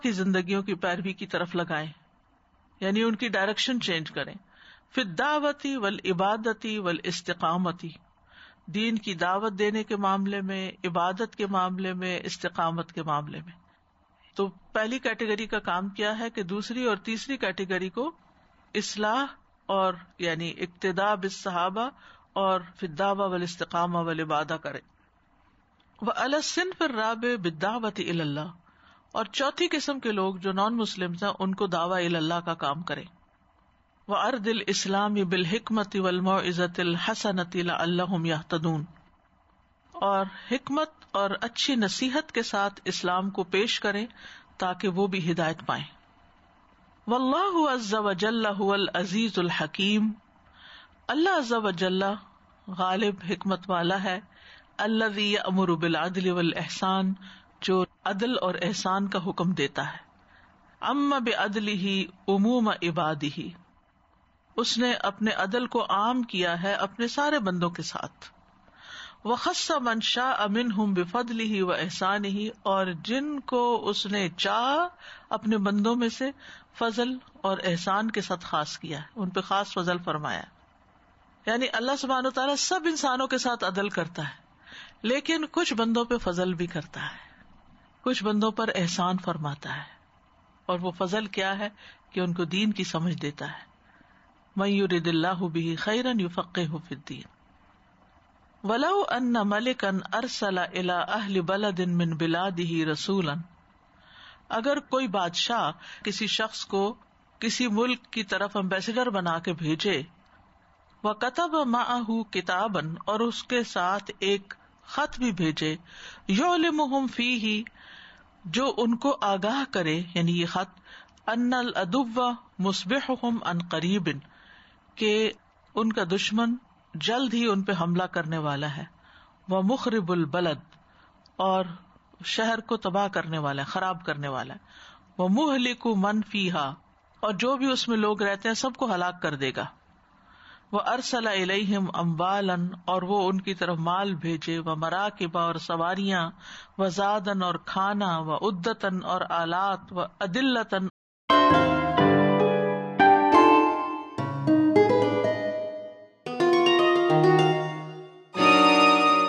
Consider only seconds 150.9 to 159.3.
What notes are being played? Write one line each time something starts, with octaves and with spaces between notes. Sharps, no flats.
D4 F#4 C5 E5 C6
D#2 C4 E4 F5
D3 G3 B4 D5
G#4
D4 G4 G5
D#4 F4 A4 G#5 C6
C#3
D#4
G#4
B4
D4
D#5
B3
F4
C#6
A#5
D#5
F5
D#3
F#4
F5
F#3 D4 D#4 A#4 D#6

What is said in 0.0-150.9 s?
کی زندگیوں کی پیروی کی طرف لگائے یعنی ان کی ڈائریکشن چینج کریں۔ پھر دعوتی ول عبادتی ول استقامتی دین کی دعوت دینے کے معاملے میں، عبادت کے معاملے میں، استقامت کے معاملے میں۔ تو پہلی کیٹیگری کا کام کیا ہے کہ دوسری اور تیسری کیٹیگری کو اصلاح اور یعنی ابتدا صحابہ اور فداوا ول استقامہ ول عبادہ کرے وہ السن پھر راب بداوت اللہ اور چوتھی قسم کے لوگ جو نان مسلم ہیں، ان کو دعوی اللہ کا کام کرے وہ ارد الاسلام بالحکمت ولم عزت الحسنت اللہ تدون اور حکمت اور اچھی نصیحت کے ساتھ اسلام کو پیش کرے تاکہ وہ بھی ہدایت پائے و اللہ عز وجل العزیز الحکیم اللہ عز وجل غالب حکمت والا ہے۔ اللہ امر بالعدل والاحسان جو عدل اور احسان کا حکم دیتا ہے۔ ام بعدل ہی عموم عبادی ہی اس نے اپنے عدل کو عام کیا ہے اپنے سارے بندوں کے ساتھ۔ وہ خصہ منشا امن ہوں بفدل ہی و احسان ہی اور جن کو اس نے چاہ اپنے بندوں میں سے فضل اور احسان کے ساتھ خاص کیا ہے۔ ان پہ خاص فضل فرمایا۔ یعنی اللہ سبحان و تعالیٰ سب انسانوں کے ساتھ عدل کرتا ہے، لیکن کچھ بندوں پہ فضل بھی کرتا ہے۔ کچھ بندوں پر احسان فرماتا ہے اور وہ فضل کیا ہے کہ ان کو دین کی سمجھ دیتا ہے۔ میور اللہ بھی خیرن یو فقے ہو فدین ولو ان ملک ان ارسل الا اہل بلدن من بلا بلادہ رسول اگر کوئی بادشاہ کسی شخص کو کسی ملک کی طرف امبیسڈر بنا کے بھیجے وہ کتب ماہ کتابن اور اس کے ساتھ ایک خط بھی بھیجے یو لم فی ہی جو ان کو آگاہ کرے یعنی یہ خط، ان الدب مسبح ان قریب کہ ان کا دشمن جلد ہی ان پہ حملہ کرنے والا ہے وہ مخرب البلد، اور شہر کو تباہ کرنے والا ہے، خراب کرنے والا ہے وہ منہ لکھو من فی اور جو بھی اس میں لوگ رہتے ہیں، سب کو ہلاک کر دے گا۔ وہ ارسل الہم امبالن اور وہ ان کی طرف مال بھیجے و مراکبا اور سواریاں و زادن اور کھانا و ادتن اور آلات و عدلتن